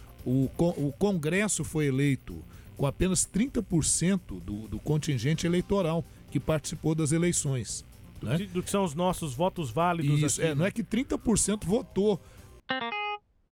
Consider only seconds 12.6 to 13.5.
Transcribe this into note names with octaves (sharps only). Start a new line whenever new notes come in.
C4
A#3
G#4